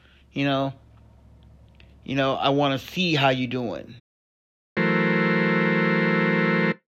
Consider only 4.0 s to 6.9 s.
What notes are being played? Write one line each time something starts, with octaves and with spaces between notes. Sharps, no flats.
E3 F#3 A3 A#4 C5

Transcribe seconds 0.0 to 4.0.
You know, you know, I want to see how you're doing.